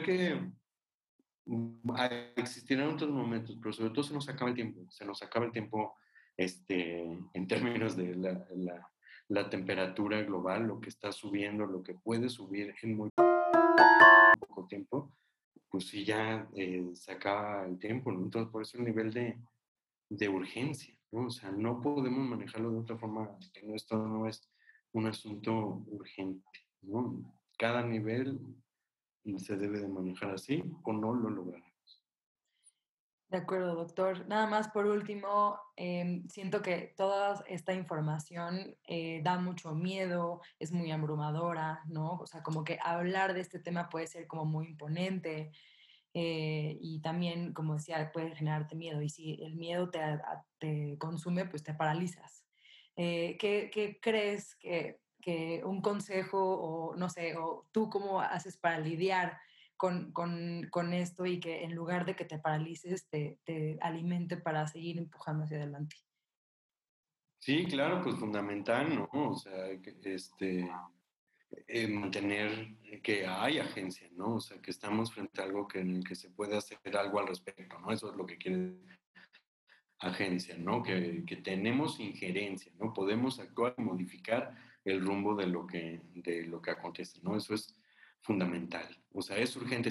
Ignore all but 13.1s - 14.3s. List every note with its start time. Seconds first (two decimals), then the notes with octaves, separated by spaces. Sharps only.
13.18 F4 D#5
13.53 E4
13.78 F#5 A5 A#5 G#6
14.00 C#5 E5 C6 A6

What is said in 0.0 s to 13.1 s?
que mm, existirán otros momentos, pero sobre todo se nos acaba el tiempo, se nos acaba el tiempo este, en términos de la, la, la temperatura global, lo que está subiendo, lo que puede subir en muy